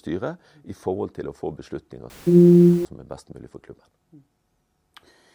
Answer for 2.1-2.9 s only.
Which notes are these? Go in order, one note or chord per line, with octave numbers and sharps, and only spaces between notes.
F3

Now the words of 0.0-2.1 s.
styret, i forhold til å få beslutninger